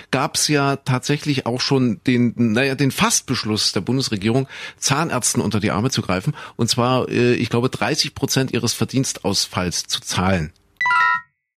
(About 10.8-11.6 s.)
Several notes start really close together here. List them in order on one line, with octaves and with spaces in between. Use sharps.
B6 B5 F6 E6 A#6